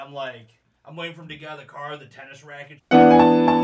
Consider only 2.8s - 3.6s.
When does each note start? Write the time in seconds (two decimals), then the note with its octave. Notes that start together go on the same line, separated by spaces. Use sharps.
2.91 E3 B3 D4 F#5
3.11 G#5
3.19 A5
3.48 A5